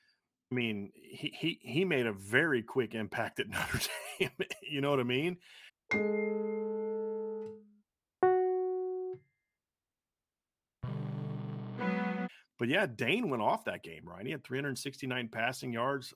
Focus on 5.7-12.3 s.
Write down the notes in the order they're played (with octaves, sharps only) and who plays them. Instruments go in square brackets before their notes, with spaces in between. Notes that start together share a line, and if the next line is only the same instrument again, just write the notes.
[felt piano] G#3 C7 [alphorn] A4
[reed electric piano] F#4
[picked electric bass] B2 G3 [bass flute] D3
[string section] F#3 B3 [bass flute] G#3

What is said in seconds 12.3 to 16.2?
But yeah, Dayne went off that game, right? He had 369 passing yards.